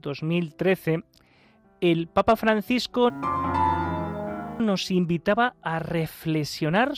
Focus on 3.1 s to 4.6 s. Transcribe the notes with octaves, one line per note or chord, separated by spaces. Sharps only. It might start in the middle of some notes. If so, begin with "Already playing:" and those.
Already playing: C#3
F2 C6 D6
F2
A5 B5
E3
G#3
G#3
D#2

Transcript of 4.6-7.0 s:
nos invitaba a reflexionar